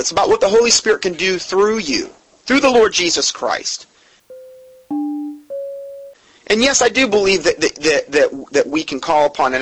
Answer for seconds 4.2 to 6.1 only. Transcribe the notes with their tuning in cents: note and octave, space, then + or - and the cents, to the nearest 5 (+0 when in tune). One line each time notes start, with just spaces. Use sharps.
C5 -25
D4 +5
C#5 +0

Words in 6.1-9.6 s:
And yes, I do believe that, that, that, that, that we can call upon and